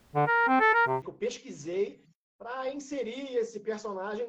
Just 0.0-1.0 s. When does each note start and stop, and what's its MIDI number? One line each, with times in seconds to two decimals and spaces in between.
0.16 0.26 50
0.27 0.43 70
0.48 0.59 60
0.60 0.74 69
0.74 0.85 70
0.87 0.96 48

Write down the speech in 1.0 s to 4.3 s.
que eu pesquisei para inserir esse personagem